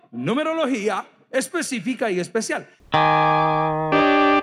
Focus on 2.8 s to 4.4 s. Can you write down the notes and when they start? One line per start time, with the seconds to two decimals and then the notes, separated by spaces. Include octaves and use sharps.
2.94 D#3 G#5 D6
3.92 D4 G4 C#5 D#5